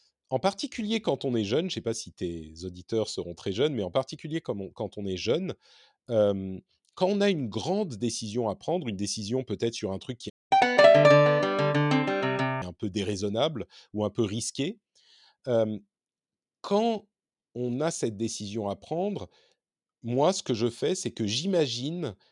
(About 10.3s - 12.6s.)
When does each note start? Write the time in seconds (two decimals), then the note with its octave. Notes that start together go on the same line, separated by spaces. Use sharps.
10.52 G5
10.62 B3 F#5
10.78 G3 D5
10.84 E5
10.94 D3
11.05 D5
11.10 D3
11.26 B3
11.43 G3
11.59 D3
11.74 D3
11.91 C4
12.07 G3
12.22 C3
12.39 C3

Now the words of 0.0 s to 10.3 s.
en particulier quand on est jeune, je ne sais pas si tes auditeurs seront très jeunes, mais en particulier quand on, quand on est jeune, quand on a une grande décision à prendre, une décision peut-être sur un truc qui